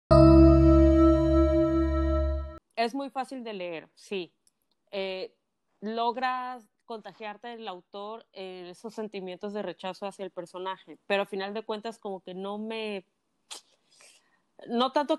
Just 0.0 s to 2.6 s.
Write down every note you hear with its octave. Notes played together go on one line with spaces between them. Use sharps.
C#2 E4 D#5 E6